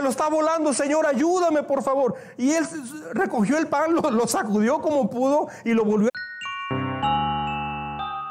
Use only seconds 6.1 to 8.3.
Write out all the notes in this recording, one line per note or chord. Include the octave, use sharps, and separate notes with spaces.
F#6 A#6
C#6 D7 F7
G2 C3
D2 G#5 E6 F7 F#7
E7
G5 D#6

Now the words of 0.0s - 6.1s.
lo está volando, Señor, ayúdame por favor. Y él recogió el pan, lo, lo, sacudió como pudo y lo volvió